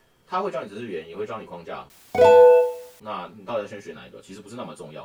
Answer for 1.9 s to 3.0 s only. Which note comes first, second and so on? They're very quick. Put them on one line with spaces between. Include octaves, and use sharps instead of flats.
F#5 B4 E5 A5